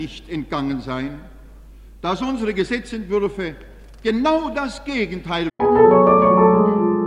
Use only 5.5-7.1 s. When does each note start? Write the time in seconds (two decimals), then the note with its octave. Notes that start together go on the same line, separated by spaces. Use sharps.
5.59 B3 G#4 G#5
5.75 A4 A5
5.83 F#3
5.91 C#5 C#6
6.06 A3 D5 D6
6.22 C#5 C#6
6.30 F#3
6.37 A4 A5
6.53 G#3
6.76 F3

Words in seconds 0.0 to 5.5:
nicht entgangen sein, dass unsere Gesetzentwürfe genau das Gegenteil